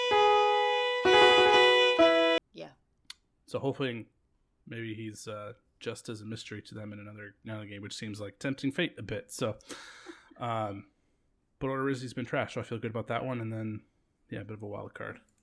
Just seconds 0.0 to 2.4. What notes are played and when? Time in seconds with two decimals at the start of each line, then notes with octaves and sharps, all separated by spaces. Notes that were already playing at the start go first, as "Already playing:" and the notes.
Already playing: B4
0.11 G#4
1.05 F#4 B4
1.13 G#4
1.21 F#4
1.29 G#4
1.38 F#4
1.45 G#4
1.51 F#4 B4
1.99 E4 B4